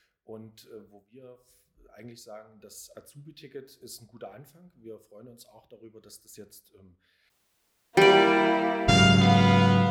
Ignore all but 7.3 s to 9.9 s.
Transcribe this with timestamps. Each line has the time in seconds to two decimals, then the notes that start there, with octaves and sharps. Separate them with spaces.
7.97 G3 A#3 E4 D5
8.88 G#2 C#3 F#3 F5
9.21 B3 F5